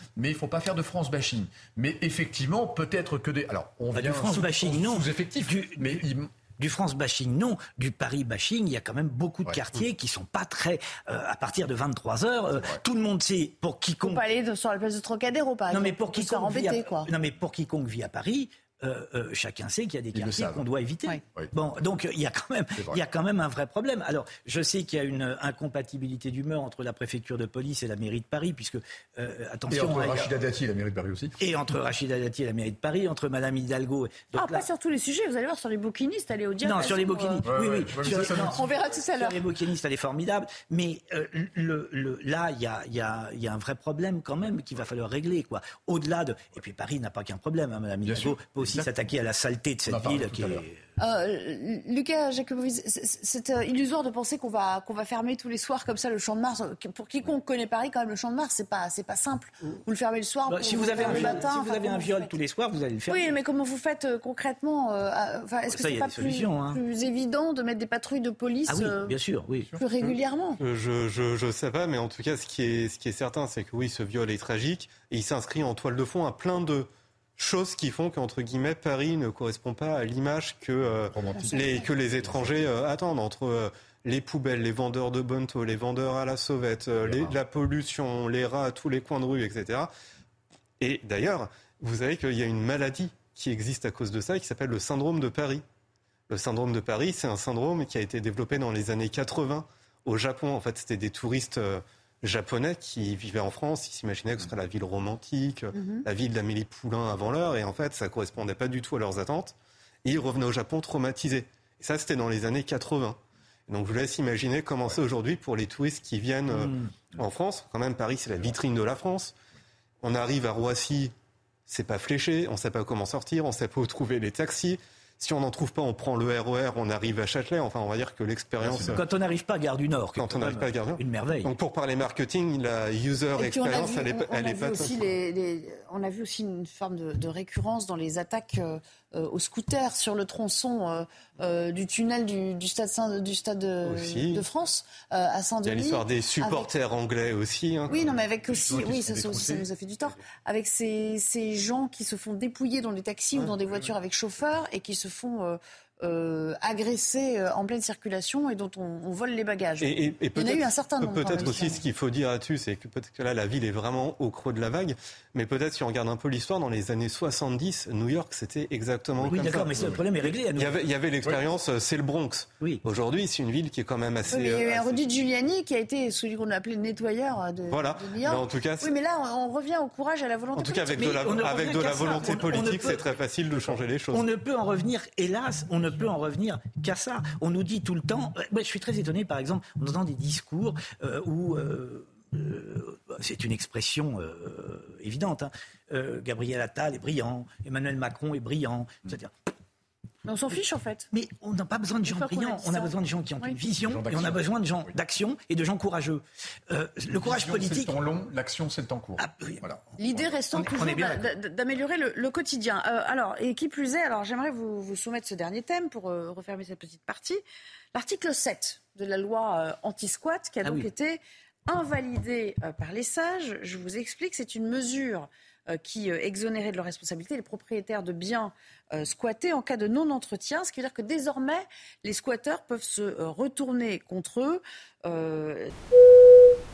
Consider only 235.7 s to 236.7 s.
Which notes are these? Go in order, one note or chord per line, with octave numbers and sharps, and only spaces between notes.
B4